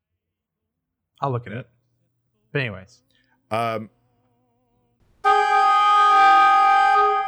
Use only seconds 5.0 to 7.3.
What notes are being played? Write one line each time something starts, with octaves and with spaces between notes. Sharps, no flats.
G#4 G5